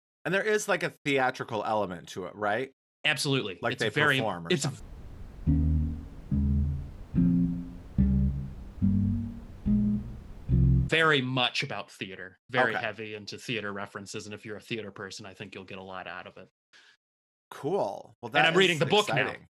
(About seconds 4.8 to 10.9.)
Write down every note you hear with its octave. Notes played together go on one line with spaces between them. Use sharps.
D#2 D#3 A#3 C#4
D#2 C#3 G#3
A#1 A#2 F3 C4
C#2 C#3 G3
G1 G2 G3 A#3
A#1 A#2 G#3
C2 C3 F3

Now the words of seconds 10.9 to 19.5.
very much about theater, very Okay. heavy into theater references. And if you're a theater person, I think you'll get a lot out of it. Cool. Well, that and I'm reading the book exciting.